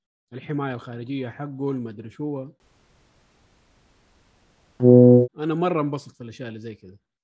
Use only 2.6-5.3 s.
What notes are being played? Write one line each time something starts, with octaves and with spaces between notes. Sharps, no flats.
B2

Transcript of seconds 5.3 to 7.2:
أنا مرة انبسط في الأشياء اللي زي كذا.